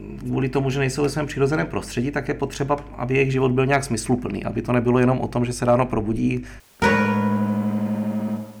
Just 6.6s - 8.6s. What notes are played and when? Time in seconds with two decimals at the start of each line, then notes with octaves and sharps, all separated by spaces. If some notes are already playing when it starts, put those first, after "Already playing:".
6.82 A2 G#3 A#4 B4 C#5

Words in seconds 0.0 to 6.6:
kvůli tomu, že nejsou ve svém přirozeném prostředí, tak je potřeba, aby jejich život byl nějak smysluplný. Aby to nebylo jenom o tom, že se ráno probudí,